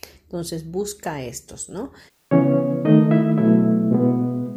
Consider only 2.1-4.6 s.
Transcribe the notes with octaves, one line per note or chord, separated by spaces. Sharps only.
C#3 E3 B3 C#4 C#5
D#3 A3 D#4 D#5
E4 E5
B2 F#3 A3 E4 E5
B2 G#3 B3